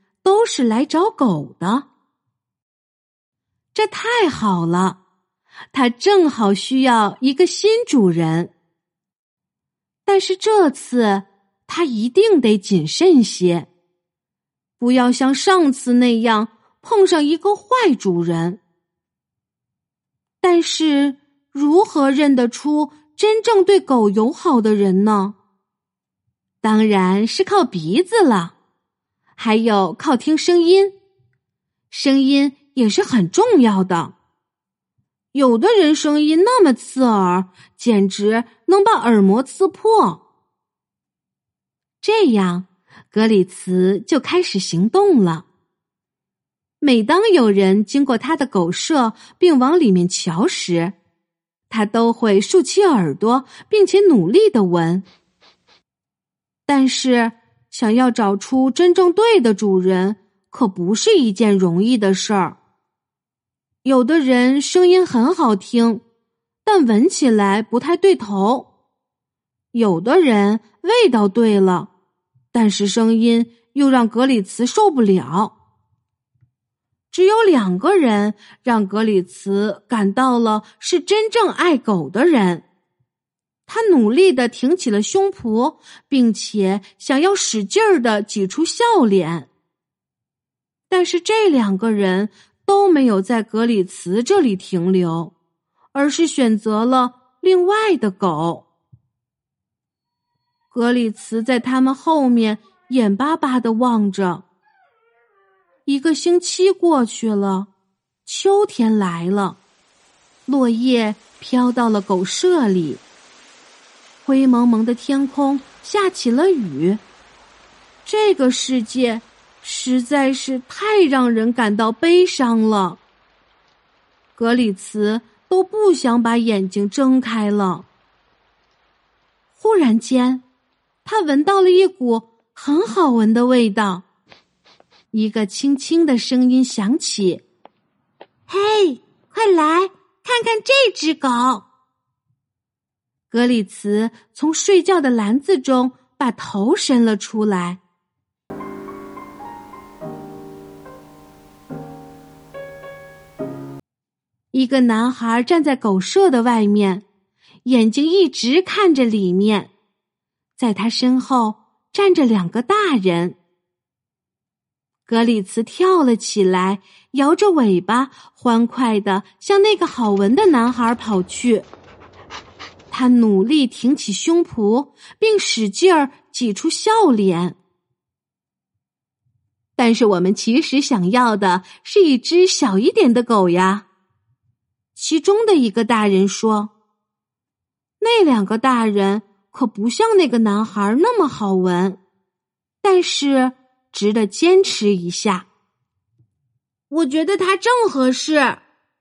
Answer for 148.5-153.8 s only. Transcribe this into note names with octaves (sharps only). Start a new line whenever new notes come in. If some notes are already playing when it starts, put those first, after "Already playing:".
Already playing: G#1 G2 F3 G#3 C4
C6
C#6
C6
G#5
A#5
C6
G#1 G2 D#3 A#3 D#5
C5
D#2 D#3 A#3 C#4 C5
C#5
C#5
C#2 C#3 F3 D#5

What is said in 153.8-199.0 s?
一个男孩站在狗舍的外面，眼睛一直看着里面。在他身后站着两个大人。格里茨跳了起来，摇着尾巴，欢快的向那个好闻的男孩跑去。他努力挺起胸脯，并使劲儿挤出笑脸。但是我们其实想要的是一只小一点的狗呀。其中的一个大人说：“那两个大人可不像那个男孩那么好闻，但是。”值得坚持一下。我觉得它正合适。